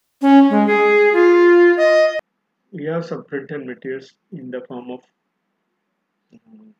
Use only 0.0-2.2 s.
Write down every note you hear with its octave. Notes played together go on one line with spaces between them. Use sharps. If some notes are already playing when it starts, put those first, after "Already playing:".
C#4
G#3
G#4
F4
D#5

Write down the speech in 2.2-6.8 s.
we have some printed materials in the form of um,